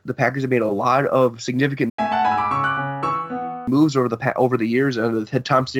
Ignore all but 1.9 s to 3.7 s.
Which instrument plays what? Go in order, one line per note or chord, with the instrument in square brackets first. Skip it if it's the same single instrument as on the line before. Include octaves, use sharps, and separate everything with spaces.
[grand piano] A3 E5 G#5
F#5 A5
G#2 G#5 B5
E6
B5 D6
C#3 C#6 E6
D6 F#6
C#3
E3 C#6 E6
B3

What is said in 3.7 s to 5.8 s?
moves over the over the years under the Ted Thompson